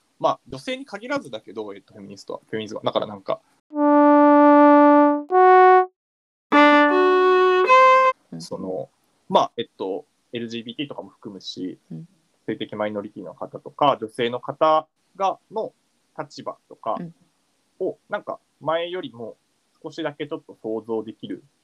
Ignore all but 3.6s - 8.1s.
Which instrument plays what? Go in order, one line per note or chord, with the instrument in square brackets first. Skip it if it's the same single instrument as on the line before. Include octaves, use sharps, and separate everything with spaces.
[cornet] D4
F#4
[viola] D4
F#4
C5